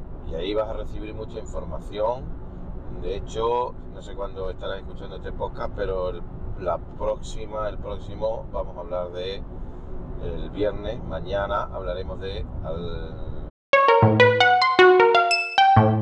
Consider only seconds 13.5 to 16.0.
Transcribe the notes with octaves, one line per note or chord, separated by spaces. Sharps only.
C#5
A#4
A2
B4
F#5
C6
F#4
A#4
F5
E7
G5
A2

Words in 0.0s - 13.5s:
y ahí vas a recibir mucha información. De hecho, no sé cuándo estarás escuchando este podcast, pero el- la próxima, el próximo, vamos a hablar de el viernes, mañana hablaremos de al-